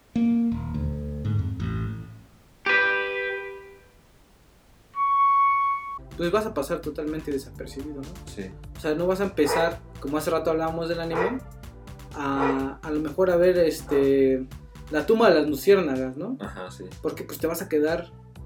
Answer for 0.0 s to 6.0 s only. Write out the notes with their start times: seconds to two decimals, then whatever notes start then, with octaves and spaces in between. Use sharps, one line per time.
0.16 A#3
0.52 D#1
0.74 D2
1.25 G#2
1.39 F2
1.60 A1
2.66 G4 B4
4.96 C#6